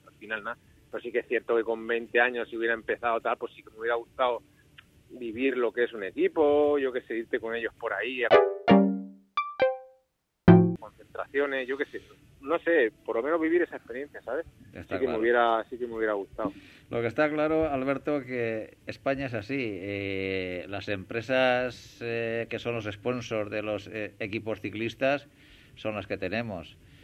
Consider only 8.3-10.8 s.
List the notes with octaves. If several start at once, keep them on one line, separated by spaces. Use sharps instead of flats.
G4 G#4 B4 D5 E5 F#5
G3 C#4 A#4 D5 F5
D6
C5 G5
A2 F3 E4 F#4 G5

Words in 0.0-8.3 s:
Al final nada. Pero sí que es cierto que con 20 años, si hubiera empezado tal, pues sí que me hubiera gustado vivir lo que es un equipo, yo que sé, irte con ellos por ahí a